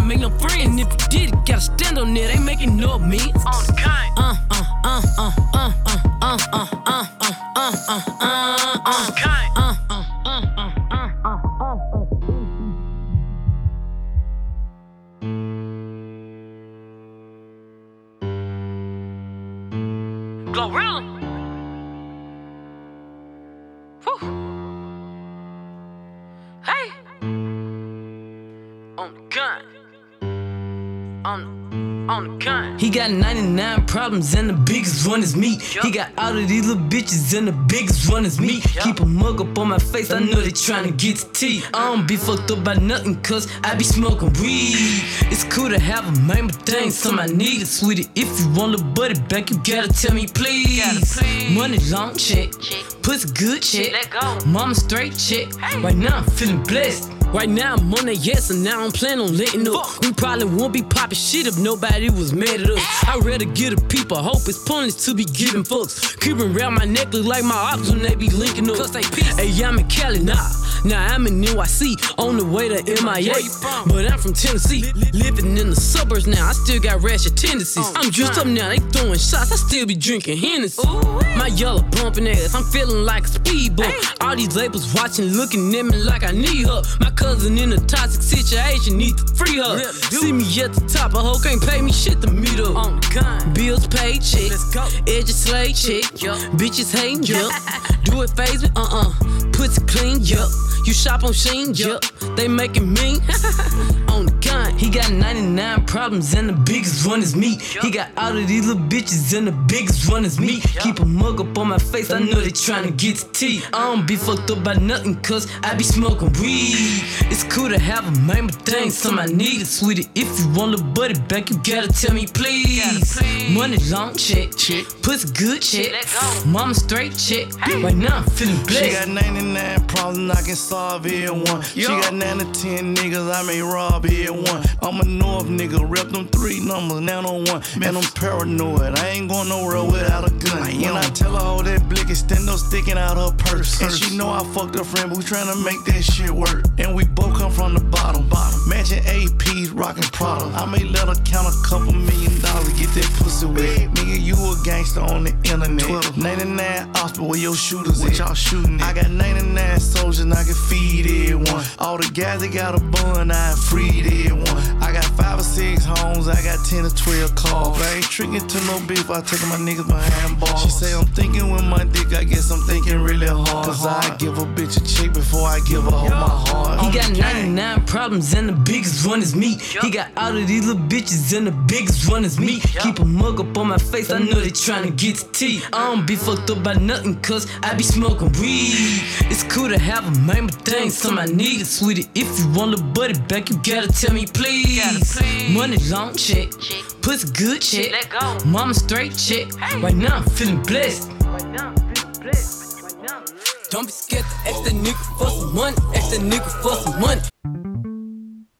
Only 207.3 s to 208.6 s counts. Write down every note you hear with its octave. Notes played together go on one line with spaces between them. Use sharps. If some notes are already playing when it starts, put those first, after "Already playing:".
D3
F3
G3
A#2
A3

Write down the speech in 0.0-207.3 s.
to make no friend. And if you did it, gotta stand on it, ain't making no means. On the kind. Uh, uh, uh, uh, uh, uh, uh, uh, uh, uh, uh, uh, uh, On the kind. uh, uh, uh, uh, uh, uh, uh, go. On, the gun. He got 99 problems and the biggest one is me. He got all of these little bitches and the biggest one is me. Keep a mug up on my face, I know they tryna get to tea. I don't be fucked up by nothing, cause I be smoking weed. It's cool to have a man, but dang, some I need it, sweetie. If you want a buddy back, you gotta tell me please. Money long check, pussy good check, mama straight check. Right now I'm feeling blessed. Right now I'm on that yes, and now I'm planning on letting up. We probably won't be popping shit if nobody was mad at us. I rather give the people hope it's pointless to be giving fucks. Creeping around my neck look like my ops when they be linking up. Hey, I'm in Cali, nah. Now I'm in NYC on the way to MIA. But I'm from Tennessee, living in the suburbs now. I still got ratchet tendencies. I'm juiced up now, they throwing shots. I still be drinking Hennessy. My yellow bumping ass, I'm feeling like a speed bump. All these labels watching, looking at me like I need her. My cousin in a toxic situation, need to free her. See me at the top, a hoe can't pay me shit to meet up. On the gun. Bills paid, check. Edges slay, check. Bitches hating, yup. Do it phase me, uh uh. Pussy clean, yup. You shop on Sheen, yup. They making me on the gun. He got 99 problems and the biggest one is me. He got all of these little bitches and the biggest one is me. Keep a mug up on my face, I know they tryna get to tea. I don't be fucked up by nothing, cause I be smoking weed. It's cool to have a man, but dang, some I need it, sweetie. If you want a buddy back, you gotta tell me please. Money long check, check. Pussy good check. Mama straight check. Right now I'm feeling She got 99 problems, I can solve every one. She got 9 to 10 niggas, I may rob every one. I'm a North nigga, rep them three numbers, now on one. Man, I'm paranoid, I ain't going nowhere without a gun. When I tell her all that blick is stand up sticking out her purse. And she know I fucked her friend, but we tryna make that shit work. And we both come from the bottom. bottom. Matching APs, rockin' Prada. I may let her count a couple million dollars, get that pussy wet. Nigga, you a gangster on the internet. 99 hospital where your shooters at. y'all shooting at? I got 99 soldiers and I can feed everyone. All the guys that got a bun, I freed everyone. I got five or six homes, I got 10 or 12 cars. I ain't tricking to no beef, I taking my niggas behind bars. She say I'm thinking with my dick, I guess I'm thinking really hard. Cause I uh-huh. give a bitch a check before I give her all my heart. He got 99 problems and the biggest one is me. He got all of these little bitches and the biggest one is me. Keep a mug up on my face, I know they tryna get to tea. I don't be fucked up by nothing, cause I be smoking weed. It's cool to have a man, but dang, some I need it, sweetie. If you want a buddy back, you gotta tell me please. Money long chick, pussy good check, mama straight check. Right now I'm feeling blessed. Don't be scared to ask that nigga for some money. Ask that nigga for some money.